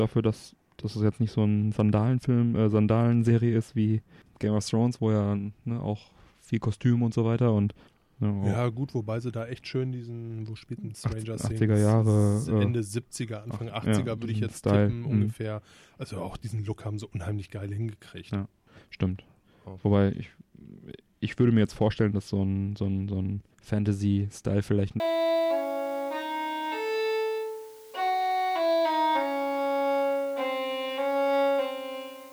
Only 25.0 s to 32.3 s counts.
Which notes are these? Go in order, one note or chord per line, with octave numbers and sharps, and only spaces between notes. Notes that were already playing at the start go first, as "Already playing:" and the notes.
Already playing: E4
C#4
D#4
A4
F#4
E4
D#4
C#4
C4
C#4
C4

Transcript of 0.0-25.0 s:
dafür, dass, dass es jetzt nicht so ein Sandalenfilm, äh, Sandalenserie ist wie Game of Thrones, wo ja ne, auch viel Kostüm und so weiter und ne, Ja, gut, wobei sie da echt schön diesen, wo spielt ein Stranger 80er Things? Jahre, äh, Ende 70er, Anfang ach, 80er ja, würde ich jetzt Style, tippen, mhm. ungefähr. Also auch diesen Look haben sie unheimlich geil hingekriegt. Ja. Stimmt. Oh. Wobei ich, ich würde mir jetzt vorstellen, dass so ein, so ein, so ein Fantasy-Style vielleicht ein